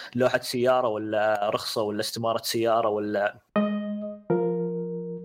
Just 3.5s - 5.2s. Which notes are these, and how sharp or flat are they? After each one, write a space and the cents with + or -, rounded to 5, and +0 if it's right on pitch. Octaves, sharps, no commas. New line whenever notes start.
G#3 +0 D#5 +0
F3 +0 A#4 +0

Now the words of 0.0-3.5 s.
لوحة سيارة ولا رخصة ولا استمارة سيارة ولا.